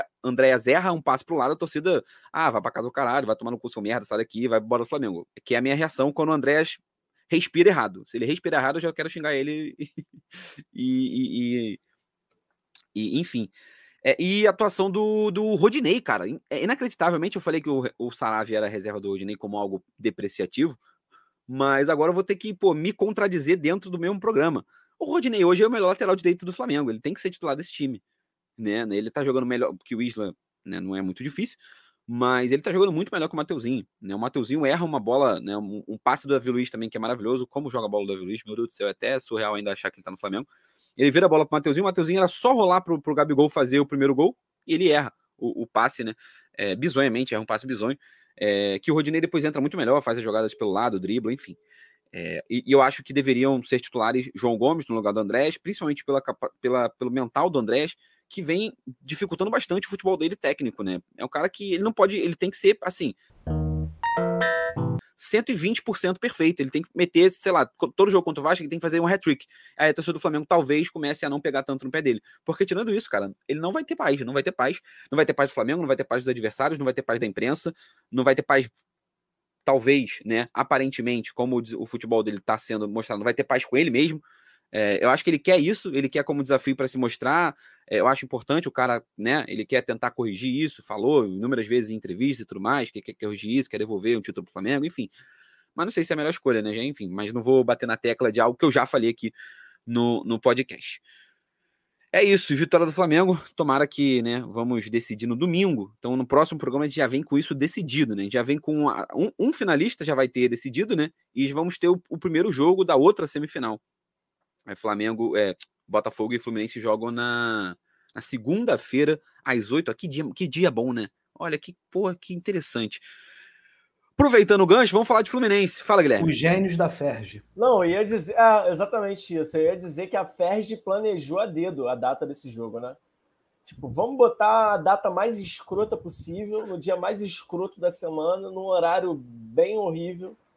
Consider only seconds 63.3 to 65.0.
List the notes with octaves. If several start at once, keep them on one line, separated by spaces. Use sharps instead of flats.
D#2 D#3
A#5 A#6
F3 A#4 E5
B4 E5 G6 A6 A#6
A2 C3 E3